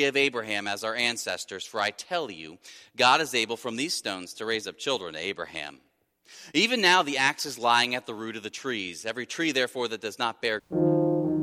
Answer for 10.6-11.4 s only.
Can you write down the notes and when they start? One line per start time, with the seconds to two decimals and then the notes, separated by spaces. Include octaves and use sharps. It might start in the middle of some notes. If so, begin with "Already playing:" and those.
10.72 D#3 F3 F#3
11.24 D#3 F#3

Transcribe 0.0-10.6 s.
have Abraham as our ancestors, for I tell you, God is able from these stones to raise up children to Abraham. Even now, the axe is lying at the root of the trees. Every tree, therefore, that does not bear